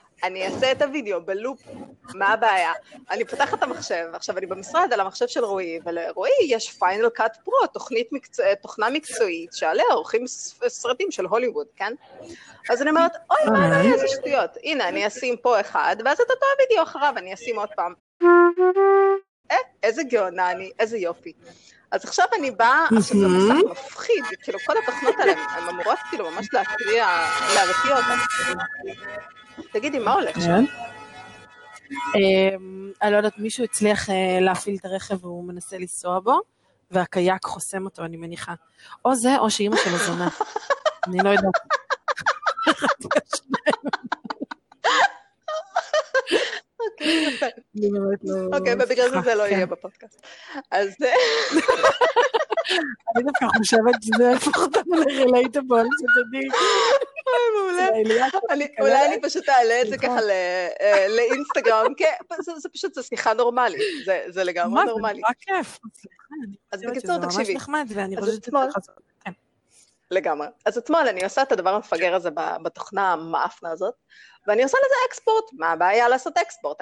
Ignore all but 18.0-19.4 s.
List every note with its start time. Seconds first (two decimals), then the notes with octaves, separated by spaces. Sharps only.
18.21 F4
18.57 F#4
18.75 G4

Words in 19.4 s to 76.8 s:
אה, איזה גאונה אני, איזה יופי. אז עכשיו אני באה, עכשיו זה מסך מפחיד, כאילו כל התוכנות האלה, הן אמורות כאילו ממש להתריע, להרתיע אותן. תגידי, מה הולך שם? אמ, אני לא יודעת, מישהו הצליח אה, להפעיל את הרכב והוא מנסה לנסוע בו, והקייק חוסם אותו, אני מניחה. או זה, או שאימא שלו זונה. אני לא יודעת. אוקיי, ובגלל זה זה לא יהיה בפודקאסט. אז... אני דווקא חושבת שזה יהפוך אותנו לרילייטבול, שתדעי. מעולה. אולי אני פשוט אעלה את זה ככה אה, לאינסטגרם, זה פשוט, זה שיחה נורמלית, זה לגמרי נורמלי. מה, זה כיף. אז בקיצור, תקשיבי. זה ממש נחמד, ואני חושבת שצריך לעשות. כן. לגמרי. אז אתמול אני עושה את הדבר המפגר הזה בתוכנה המאפנה הזאת, ואני עושה לזה אקספורט. מה הבעיה לעשות אקספורט?